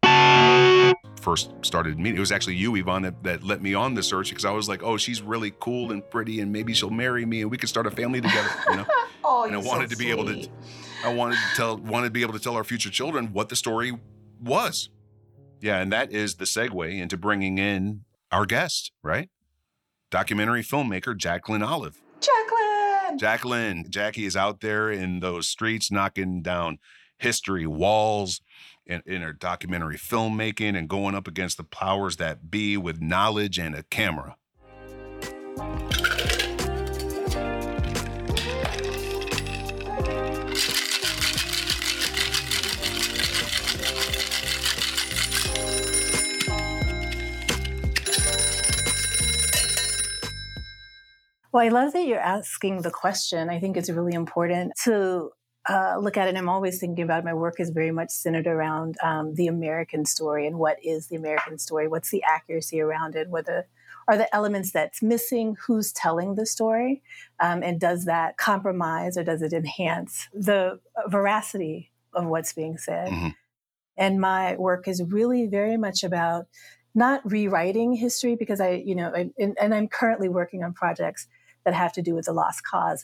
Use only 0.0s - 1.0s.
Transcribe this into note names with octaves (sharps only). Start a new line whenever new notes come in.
F#4 A5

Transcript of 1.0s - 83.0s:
first started meeting. It was actually you, Yvonne, that, that let me on the search because I was like, oh, she's really cool and pretty, and maybe she'll marry me, and we could start a family together. You know. oh, and I wanted so to be able to. I wanted to tell, wanted to be able to tell our future children what the story was. Yeah, and that is the segue into bringing in our guest, right? Documentary filmmaker Jacqueline Olive. Jacqueline. Jacqueline, Jackie is out there in those streets knocking down history walls in, in her documentary filmmaking and going up against the powers that be with knowledge and a camera. Well, I love that you're asking the question. I think it's really important to uh, look at it. I'm always thinking about it. my work is very much centered around um, the American story and what is the American story? What's the accuracy around it? What are the elements that's missing? Who's telling the story? Um, and does that compromise or does it enhance the veracity of what's being said? Mm-hmm. And my work is really very much about not rewriting history because I, you know, I, and, and I'm currently working on projects that have to do with the lost cause.